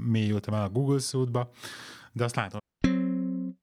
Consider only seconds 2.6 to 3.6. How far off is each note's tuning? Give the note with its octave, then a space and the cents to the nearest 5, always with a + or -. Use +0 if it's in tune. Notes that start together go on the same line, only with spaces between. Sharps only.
F#3 +0 C4 +0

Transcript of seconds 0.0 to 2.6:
mélyültem el a Google Suite-ba, de azt látom,